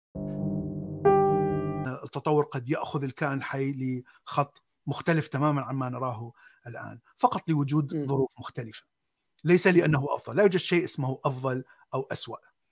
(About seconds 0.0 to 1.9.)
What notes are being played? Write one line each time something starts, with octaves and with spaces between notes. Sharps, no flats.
G1
G2 D#3
G1
G2 D#3
G1 G4
G2 D#3
G1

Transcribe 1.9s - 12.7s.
التطور قد يأخذ الكائن الحي لخط مختلف تماما عن ما نراه الآن فقط لوجود ظروف مختلفة. ليس لأنه أفضل لا يوجد شيء اسمه أفضل أو أسوأ